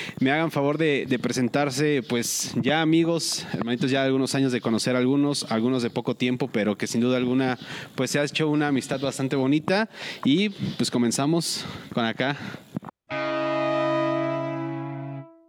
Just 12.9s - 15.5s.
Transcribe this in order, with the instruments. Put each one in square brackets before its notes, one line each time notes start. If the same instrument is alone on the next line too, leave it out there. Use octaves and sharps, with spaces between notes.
[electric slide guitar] C#3 [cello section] E4 [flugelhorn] D#5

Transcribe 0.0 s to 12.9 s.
me hagan favor de, presentarse, pues ya amigos, hermanitos, ya algunos años de conocer algunos, algunos de poco tiempo, pero que sin duda alguna, pues se ha hecho una amistad bastante bonita. Y pues comenzamos con acá.